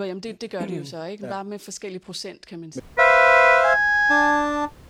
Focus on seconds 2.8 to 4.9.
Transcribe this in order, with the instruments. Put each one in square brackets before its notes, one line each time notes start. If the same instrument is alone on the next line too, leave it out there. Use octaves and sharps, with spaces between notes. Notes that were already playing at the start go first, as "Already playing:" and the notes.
[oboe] B4 [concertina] C5 E5 F5
[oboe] G#5
[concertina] D4 A5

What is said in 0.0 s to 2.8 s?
Jamen, det, det gør de jo så, ikke? Ja. Bare med forskellige procent, kan man sige.